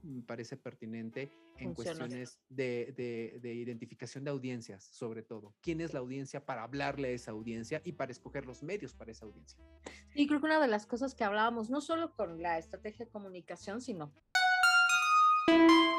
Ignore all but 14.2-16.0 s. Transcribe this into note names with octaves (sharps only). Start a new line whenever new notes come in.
F#5
F6
D#6
D#6
E4
C6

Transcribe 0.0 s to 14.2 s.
me parece pertinente en Funciona. cuestiones de, de- de identificación de audiencias, sobre todo. ¿Quién es la audiencia para hablarle a esa audiencia y para escoger los medios para esa audiencia? Y creo que una de las cosas que hablábamos, no solo con la estrategia de comunicación, sino